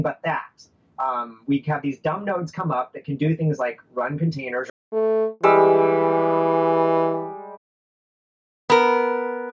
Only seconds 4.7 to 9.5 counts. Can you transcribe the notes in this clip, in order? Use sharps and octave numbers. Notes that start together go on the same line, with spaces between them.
A3
E3 G3 G#3 E6
B3 A#4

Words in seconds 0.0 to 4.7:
but that um, we have these dumb nodes come up that can do things like run containers